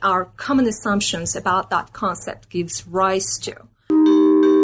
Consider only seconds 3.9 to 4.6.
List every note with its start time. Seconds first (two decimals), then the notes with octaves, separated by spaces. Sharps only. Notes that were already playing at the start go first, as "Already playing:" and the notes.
Already playing: D#4 G4
4.06 G4
4.43 G4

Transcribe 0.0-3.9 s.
our common assumptions about that concept gives rise to.